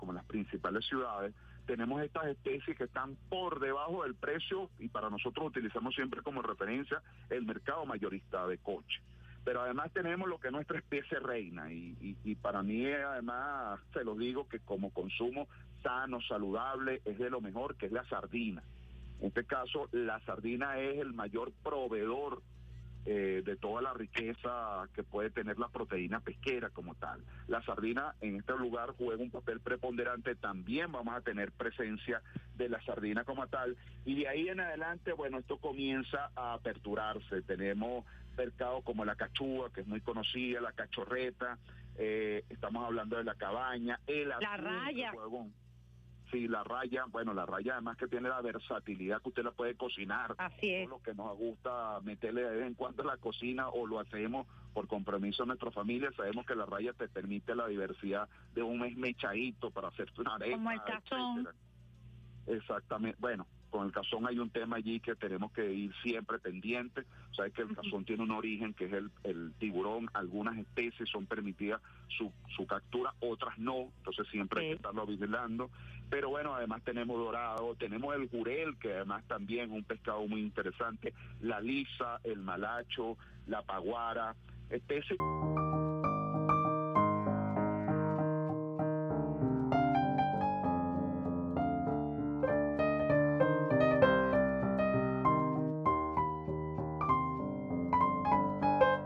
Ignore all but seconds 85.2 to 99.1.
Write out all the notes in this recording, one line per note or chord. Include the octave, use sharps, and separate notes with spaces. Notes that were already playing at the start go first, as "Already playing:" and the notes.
Already playing: D#2 C6
D#3
D6
D#3
G#1 D6
D#3
D6
D#3
G#2 C6
G#1
G#2
D#3
D#3
D#3
D#3
D2
C3
D3 F5
G5
G1
G5
G1
G#5
F2 G#5
G1
F2
D2 F5
D2
D3
C5
D2 D5
D2 D#5
D#5
D3 D5
D#3 C5
C3 D5
D#5
D5
C2 C5
C2 D5
C2
D#5
C3
D#3 C6
D#3
D#2 C6
D#2 B5
D#2
D#2
D6
C3 C6
G1
F2
B5
G1 C6
G#5
G1 B5
G1 G#5
C5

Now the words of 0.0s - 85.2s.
como en las principales ciudades, tenemos estas especies que están por debajo del precio y para nosotros utilizamos siempre como referencia el mercado mayorista de coche. Pero además tenemos lo que es nuestra especie reina y, y para mí además se lo digo que como consumo sano, saludable, es de lo mejor, que es la sardina. En este caso, la sardina es el mayor proveedor eh, de toda la riqueza que puede tener la proteína pesquera como tal. La sardina en este lugar juega un papel preponderante, también vamos a tener presencia de la sardina como tal, y de ahí en adelante, bueno, esto comienza a aperturarse. Tenemos mercados como la cachúa, que es muy conocida, la cachorreta, eh, estamos hablando de la cabaña, el la raya. Sí, la raya, bueno, la raya además que tiene la versatilidad que usted la puede cocinar. Así es. Lo que nos gusta meterle de vez en cuando a la cocina o lo hacemos por compromiso de nuestra familia, sabemos que la raya te permite la diversidad de un mes mechadito para hacer una arepa. Como el cazón. Exactamente. Bueno, con el cazón hay un tema allí que tenemos que ir siempre pendiente. Sabes que el cazón tiene un origen que es el, tiburón. Algunas especies son permitidas su, su captura, otras no. Entonces siempre hay que estarlo vigilando. Pero bueno, además tenemos dorado, tenemos el jurel, que además también es un pescado muy interesante. La lisa, el malacho, la paguara. Especies